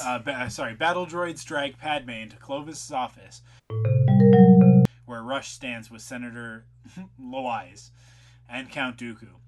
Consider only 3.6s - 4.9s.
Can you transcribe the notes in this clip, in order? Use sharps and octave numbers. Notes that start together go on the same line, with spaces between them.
A2
C3
G3
A#4
F#3
C3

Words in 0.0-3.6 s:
Uh, ba- sorry, battle droids drag Padme into Clovis's office,